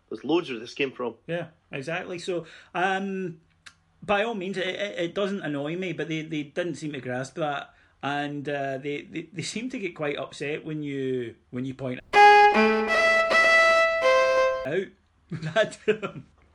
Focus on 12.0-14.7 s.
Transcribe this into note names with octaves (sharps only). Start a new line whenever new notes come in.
G#4
A3
E5
E5
C5